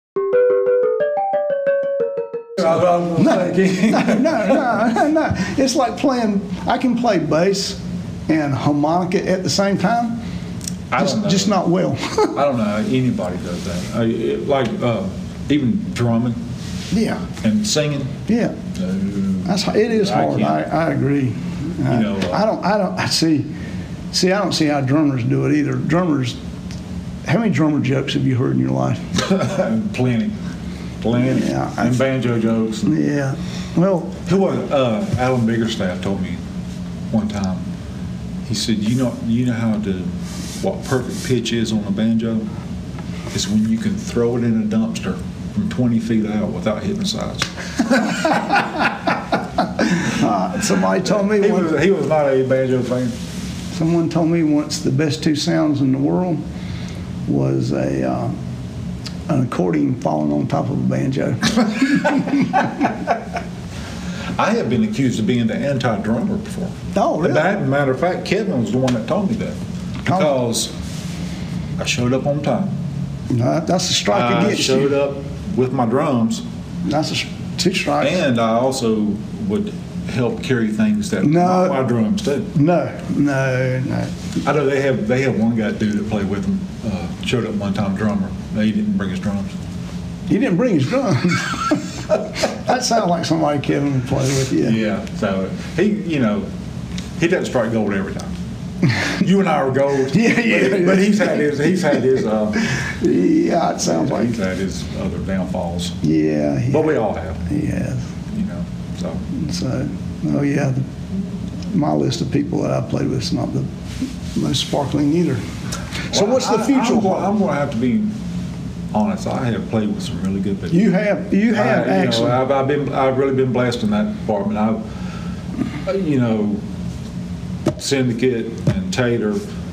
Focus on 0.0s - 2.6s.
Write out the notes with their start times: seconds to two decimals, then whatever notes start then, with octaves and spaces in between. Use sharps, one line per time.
0.16 G4
0.33 B4
0.50 G4
0.66 B4
0.83 A4
1.00 D5
1.17 G5
1.33 D5
1.50 C#5
1.67 C#5
1.83 C#5
2.00 A#4
2.17 A#4
2.34 A#4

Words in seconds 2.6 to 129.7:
So, I- I was gonna say, can- no, no, no, no. It's like playing. I can play bass and harmonica at the same time. I Just, don't know. just not well. I don't know anybody does that. I, it- like uh, even drumming yeah, and singing. yeah. No. That's it is hard. I. I agree. I, know, uh, I don't. I don't. I see. See, I don't see how drummers do it either. Drummers. How many drummer jokes have you heard in your life? plenty, plenty, Yeah, and banjo jokes. Yeah. Well, Who was uh, Alan Biggerstaff told me one time. He said, "You know, you know how to what perfect pitch is on a banjo? Is when you can throw it in a dumpster from 20 feet out without hitting sides." uh, somebody told me. He was, he was not a banjo fan. Someone told me once the best two sounds in the world was a uh, an accordion falling on top of a banjo. I have been accused of being the anti-drummer before. Oh, really? A matter of fact, Kevin was the one that told me that because I showed up on time. No, that's a strike I against you. I showed up with my drums, That's a two strikes. and I also would help carry things that No. my drums too. No, no, no. I know they have they have one guy dude that played with them. Uh, showed up one time drummer. He didn't bring his drums. He didn't bring his drums. that sounds like somebody Kevin would play with. Yeah. Yeah. So he, you know, he doesn't strike gold every time. You and I are gold. Yeah, yeah, But, but he's had his he's had his uh, Yeah, it sounds like. he's had his other downfalls. Yeah, he, But we all have, he has. you know. So So, oh yeah, the, my list of people that I've played with is not the most sparkling either. So Well, what's the I- future? I'm, going, I'm going to have to be honest. I have played with some really good people. you have, you have I, you actually. know, I've, I've been, I've really been blessed in that department. I've, you know, Syndicate and Tater